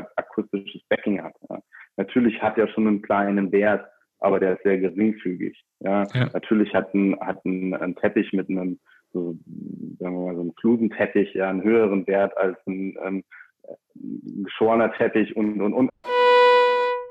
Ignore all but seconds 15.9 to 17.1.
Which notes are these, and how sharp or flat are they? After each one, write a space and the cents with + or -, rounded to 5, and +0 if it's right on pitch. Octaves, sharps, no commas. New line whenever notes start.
B4 -5